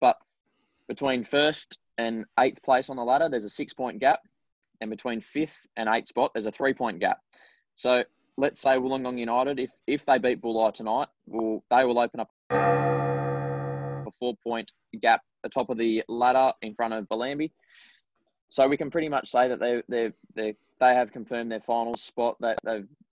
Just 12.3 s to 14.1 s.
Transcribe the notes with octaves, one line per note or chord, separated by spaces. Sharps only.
C#2 G2 C#3 F3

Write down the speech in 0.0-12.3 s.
But between first and eighth place on the ladder, there's a six point gap. And between fifth and eighth spot, there's a three point gap. So let's say Wollongong United, if if they beat Bulli tonight, will they will open up